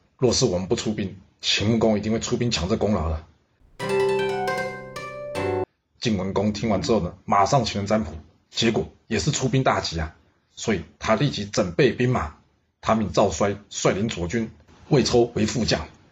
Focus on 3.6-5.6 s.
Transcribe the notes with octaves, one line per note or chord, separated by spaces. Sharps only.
C3 G3 C4 B5
A5
B5
A5
G5
F#5
C5
C5
D5
G2 F#3 C4 A5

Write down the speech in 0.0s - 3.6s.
若是我们不出兵，秦穆公一定会出兵抢这功劳的。